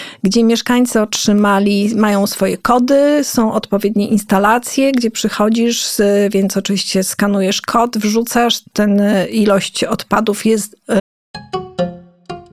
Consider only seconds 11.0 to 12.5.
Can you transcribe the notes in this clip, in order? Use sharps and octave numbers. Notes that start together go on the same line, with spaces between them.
G#5
F#4
F3
F4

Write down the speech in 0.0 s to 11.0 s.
gdzie mieszkańcy otrzymali, mają swoje kody, są odpowiednie instalacje, gdzie przychodzisz, więc oczywiście skanujesz kod, wrzucasz, ten e, ilość odpadów jest